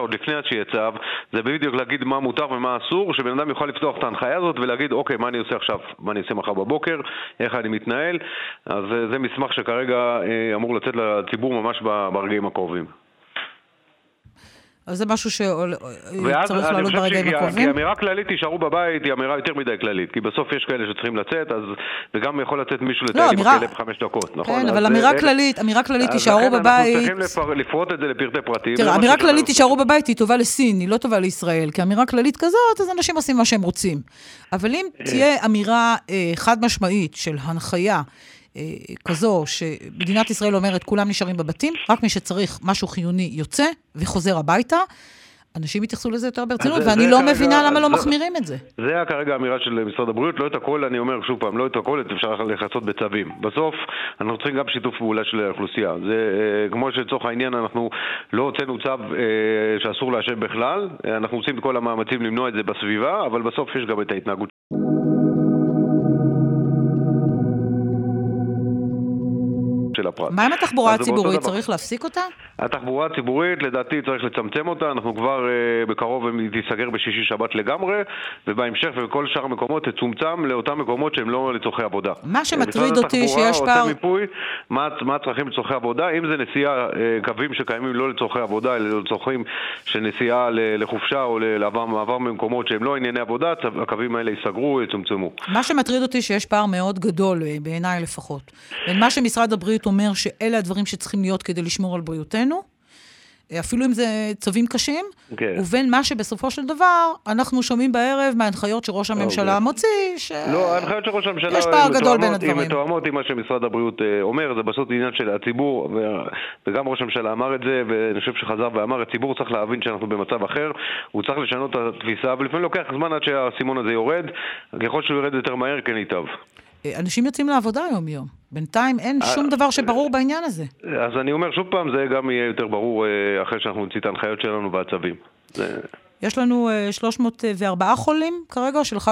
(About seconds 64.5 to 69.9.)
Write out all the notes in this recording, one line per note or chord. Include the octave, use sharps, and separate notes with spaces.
D#3 G#3 B3 D#4 F#4
D#3 G#3 B3 D#4 F#4
D#3 G#3 B3 D#4 F#4
D#3 G#3 B3 D#4 F#4
C#3 E3 A#3 D#4 F#4
C#3 E3 A#3 D#4 F#4
C#3 E3 A#3 D#4 F#4
C#3 E3 A#3 D#4 F#4
A#2 F#3 B3 F#4
A#2 F#3 B3 F#4
A#2 F#3 B3 F#4
A#2 F#3 B3 F#4
B2 F#3 B3
B2 F#3 B3
B2 F#3 B3
B2 F#3 B3